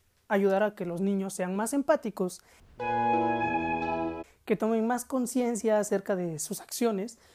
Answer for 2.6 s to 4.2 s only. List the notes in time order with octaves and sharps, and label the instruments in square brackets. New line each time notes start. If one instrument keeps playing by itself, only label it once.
[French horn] A#2 [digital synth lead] B4 [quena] G#5
[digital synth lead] E4
[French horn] E2
[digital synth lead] E4